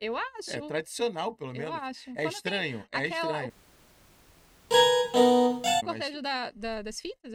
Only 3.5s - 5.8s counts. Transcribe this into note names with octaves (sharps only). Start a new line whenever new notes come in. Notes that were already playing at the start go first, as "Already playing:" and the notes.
A#4 B4 G#5 A#5
B3 D#4 A#4
F5 F#5 A5